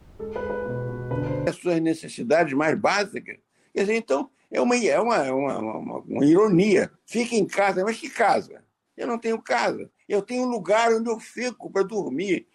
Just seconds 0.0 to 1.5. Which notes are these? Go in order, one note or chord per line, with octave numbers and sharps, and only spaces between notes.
G#3 A4
B4
G#3
B4
B2
B2
D3 B4
C5